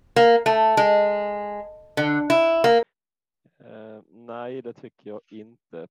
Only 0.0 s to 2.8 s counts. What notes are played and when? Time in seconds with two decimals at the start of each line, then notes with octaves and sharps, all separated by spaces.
0.16 A#3
0.46 A3
0.77 G#3
1.97 D3
2.30 E4
2.64 A#3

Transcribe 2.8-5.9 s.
Eh, nej, det tycker jag inte.